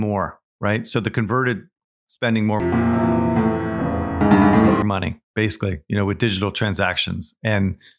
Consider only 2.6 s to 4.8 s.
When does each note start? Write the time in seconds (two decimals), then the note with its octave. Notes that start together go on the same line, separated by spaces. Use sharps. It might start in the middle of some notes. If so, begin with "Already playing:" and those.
Already playing: F2 C3 F3
2.72 A#2
2.93 F2 C3 E3
3.36 A2
3.78 F1 E2 C#3
4.21 G#2
4.31 G2
4.42 G#2
4.53 A2
4.64 D#3 G3 C4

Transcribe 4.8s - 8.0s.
money, basically, you know, with digital transactions, and